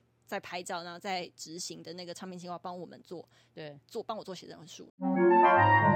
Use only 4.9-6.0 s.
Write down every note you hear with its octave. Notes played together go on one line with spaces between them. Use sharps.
F#3 C4
A#3 F4 C#5
A5
C#5 D#5 F5 G5 B5 C6
G#2 A#5
A#2 D3 G3 G#3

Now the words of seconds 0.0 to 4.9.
在拍照，然后在执行的那个唱片企划帮我们做，对，做帮我做写真书。